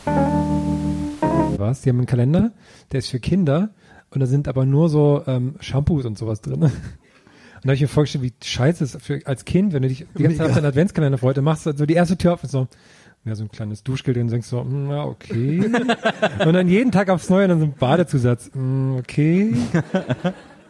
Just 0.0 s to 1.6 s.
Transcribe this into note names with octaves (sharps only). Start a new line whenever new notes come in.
D#2 D#3 G3 D4
C#4
D4
D2 C#3 F3 D#4
E4
D#4